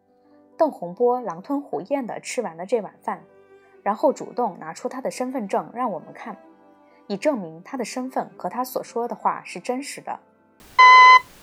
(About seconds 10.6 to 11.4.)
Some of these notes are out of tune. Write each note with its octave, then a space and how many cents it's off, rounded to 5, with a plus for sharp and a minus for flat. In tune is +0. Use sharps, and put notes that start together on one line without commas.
B5 +45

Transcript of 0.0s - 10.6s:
邓洪波狼吞虎咽地吃完了这碗饭，然后主动拿出他的身份证让我们看，以证明他的身份和他所说的话是真实的。